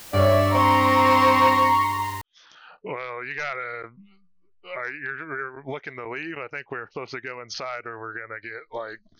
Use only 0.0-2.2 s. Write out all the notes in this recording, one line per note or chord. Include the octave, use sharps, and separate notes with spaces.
G2 C#5 D5 E5
C4 A#5 C6 C#6